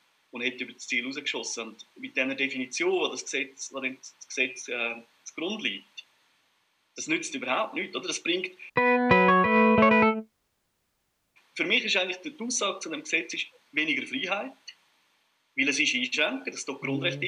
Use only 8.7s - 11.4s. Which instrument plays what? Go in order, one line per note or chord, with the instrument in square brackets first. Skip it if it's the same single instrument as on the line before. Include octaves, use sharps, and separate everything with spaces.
[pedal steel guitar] B3 B4
F#3 B4
C#5
A3 B4
A3 C#5
B4
A4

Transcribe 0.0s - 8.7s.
und hat über das Ziel rausgeschossen. Und mit dieser Definition, wo das Gesetz, wo das Gesetz äh, zugrunde liegt, das nützt überhaupt nichts. Oder? Das bringt,